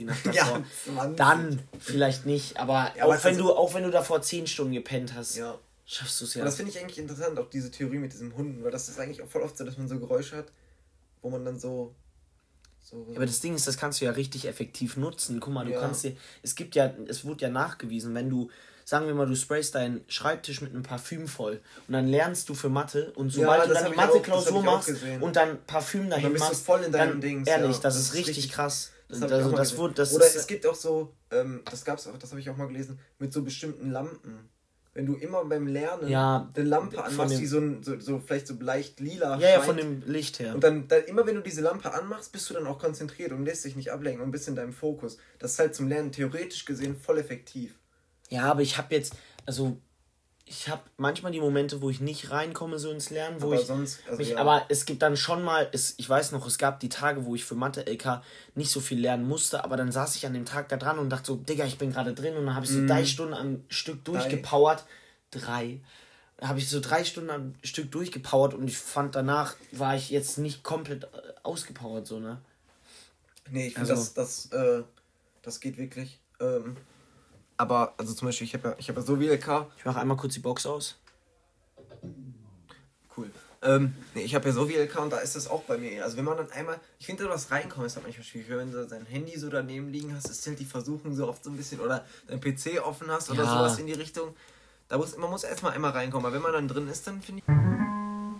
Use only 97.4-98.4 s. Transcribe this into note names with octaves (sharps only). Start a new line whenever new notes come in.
D3
A2
F#3
B3
G#3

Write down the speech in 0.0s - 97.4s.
die Nacht davor, Ja, 20. dann vielleicht nicht. Aber, Ja, aber auch, wenn also- du, auch wenn du davor 10 Stunden gepennt hast, Ja. Schaffst du es Und ja. das finde ich eigentlich interessant, auch diese Theorie mit diesem Hunden, weil das ist eigentlich auch voll oft so, dass man so Geräusche hat, wo man dann so. so Aber das Ding ist, das kannst du ja richtig effektiv nutzen. Guck mal, du Ja. kannst dir, es gibt ja, es wurde ja nachgewiesen, wenn du, sagen wir mal, du sprayst deinen Schreibtisch mit einem Parfüm voll und dann lernst du für Mathe und sobald du dann die ich auch- das Mathe-Klausur machst und dann Parfüm dahin bist du voll in deinem dann, Dings, ehrlich, ja. das, Das ist richtig, richtig- krass. Das also das wurde, das Oder es gibt auch so, ähm, das gab's auch, das habe ich auch mal gelesen, mit so bestimmten Lampen. Wenn du immer beim Lernen Ja, eine Lampe anmachst, dem- die so, ein, so, so vielleicht so leicht lila ja, ja, scheint, von dem Licht her. Und dann, dann, immer wenn du diese Lampe anmachst, bist du dann auch konzentriert und lässt dich nicht ablenken und bist in deinem Fokus. Das ist halt zum Lernen theoretisch gesehen voll effektiv. Ja, aber ich habe jetzt, also ich habe manchmal die Momente, wo ich nicht reinkomme so ins Lernen, wo aber ich sonst, also mich, ja. aber es gibt dann schon mal, es, ich weiß noch, es gab die Tage, wo ich für Mathe LK nicht so viel lernen musste, aber dann saß ich an dem Tag da dran und dachte so, Digga, ich bin gerade drin und dann habe ich so mm. drei Stunden am Stück durchgepowert, drei, habe ich so drei Stunden am Stück durchgepowert und ich fand danach war ich jetzt nicht komplett äh, ausgepowert so ne. Nee, ich finde also, das, das, äh, das geht wirklich. Ähm, aber, also zum Beispiel, ich habe ja, hab ja so wie LK. Ich mache einmal kurz die Box aus. Cool. Ähm, nee, ich habe ja so wie LK und da ist das auch bei mir. Also wenn man dann einmal, ich finde, da was reinkommt, ist halt manchmal schwierig. Wenn du sein Handy so daneben liegen hast, ist halt die Versuchung so oft so ein bisschen, oder dein PC offen hast oder ja. sowas in die Richtung. Da muss, man muss erstmal einmal reinkommen, aber wenn man dann drin ist, dann finde